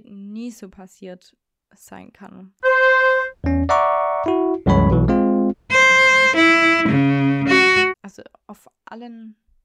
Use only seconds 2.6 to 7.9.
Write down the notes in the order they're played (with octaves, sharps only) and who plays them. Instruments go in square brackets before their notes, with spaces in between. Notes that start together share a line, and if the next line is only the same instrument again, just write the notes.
[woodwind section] C5
[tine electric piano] E2 C#4
D5 E5 F#5 A#5 C#6 D6
E4 F#4
C2 F#2 E3 G#3 C#5 B5
B1 B2 E3
G#3 C4 F4
[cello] C5
E4
C#3
F#4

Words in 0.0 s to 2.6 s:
nie so passiert sein kann.